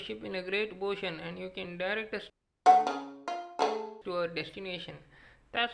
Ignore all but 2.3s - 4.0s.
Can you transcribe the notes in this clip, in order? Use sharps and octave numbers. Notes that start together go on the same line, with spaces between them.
D3 A3 F#5
C#3
F4
A3 G#4 A4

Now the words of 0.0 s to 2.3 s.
ship in a great ocean and you can direct us